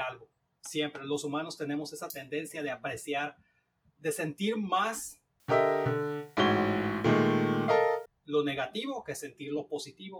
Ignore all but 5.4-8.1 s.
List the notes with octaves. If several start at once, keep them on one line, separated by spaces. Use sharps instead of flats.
D3 G4 A#4 D#5 E5
D3
A1 G#2 F#4 C#5 G7
A#2 D#3 G#3 A3
A4 A#4 D#5 F5